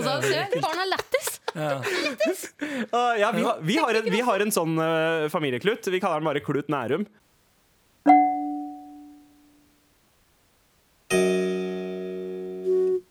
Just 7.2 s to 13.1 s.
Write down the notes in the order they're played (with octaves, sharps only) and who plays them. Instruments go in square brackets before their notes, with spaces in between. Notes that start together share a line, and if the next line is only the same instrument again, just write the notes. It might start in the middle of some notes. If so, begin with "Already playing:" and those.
[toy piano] D4 D5 F#5
[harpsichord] F#2 D#5
[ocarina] F#4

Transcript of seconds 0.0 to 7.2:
Og så ser du, barna lættis! Ja. Uh, ja, vi, har, vi, har en, vi har en sånn uh, familieklut. Vi kaller den bare Klut Nærum.